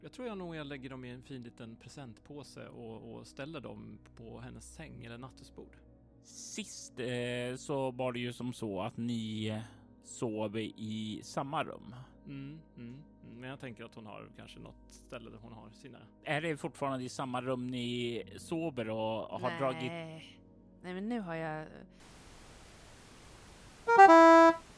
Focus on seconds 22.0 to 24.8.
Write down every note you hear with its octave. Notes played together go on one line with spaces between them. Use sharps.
A#4
G4
E4